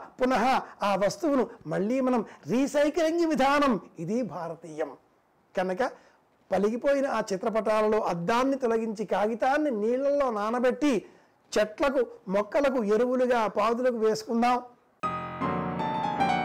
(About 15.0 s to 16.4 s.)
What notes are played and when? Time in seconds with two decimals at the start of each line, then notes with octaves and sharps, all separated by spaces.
15.03 F1 D#6
15.41 F2 D3 F#3 A#3 C6
15.79 F1 A5
15.94 A5
16.03 G#5
16.16 F2 D3 F#3 A#3 G5
16.29 F#5